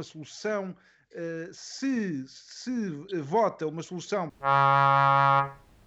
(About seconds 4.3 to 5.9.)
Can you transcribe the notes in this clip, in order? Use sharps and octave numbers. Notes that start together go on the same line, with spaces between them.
C#3